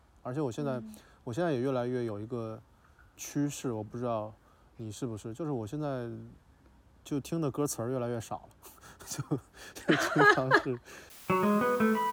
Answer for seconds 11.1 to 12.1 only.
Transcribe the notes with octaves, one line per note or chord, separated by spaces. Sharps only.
F#3
G#3
B3
A3
B5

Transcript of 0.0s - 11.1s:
而且我现在，嗯我现在也越来越有一个趋势，我不知道你是不是，就是我现在就听的歌词儿越来越少了，就就经常是，